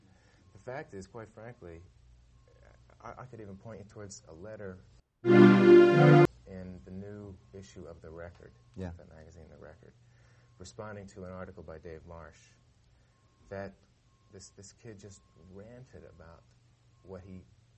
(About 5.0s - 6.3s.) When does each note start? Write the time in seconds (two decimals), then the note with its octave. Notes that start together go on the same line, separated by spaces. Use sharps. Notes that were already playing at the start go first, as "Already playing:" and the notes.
5.22 B2 G3 D4 F4
5.56 F4
5.89 D3 F3 B3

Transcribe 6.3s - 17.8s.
in the new issue of the Record, Yeah. the magazine, the Record, responding to an article by Dave Marsh that this this kid just ranted about what he